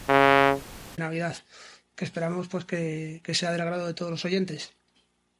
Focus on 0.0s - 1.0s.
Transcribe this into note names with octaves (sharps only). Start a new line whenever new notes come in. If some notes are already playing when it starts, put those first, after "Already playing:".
C#3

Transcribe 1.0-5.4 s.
Navidad, que esperamos pues que, que sea del agrado de todos los oyentes.